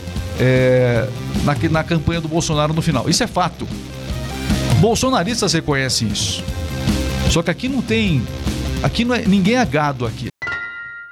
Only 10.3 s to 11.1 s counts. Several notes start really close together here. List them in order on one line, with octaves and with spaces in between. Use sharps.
B6 F6 A#6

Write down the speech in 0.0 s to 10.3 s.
é, na, na campanha do Bolsonaro no final. Isso é fato. Bolsonaristas reconhecem isso. Só que aqui não tem. Aqui não é, ninguém é gado aqui.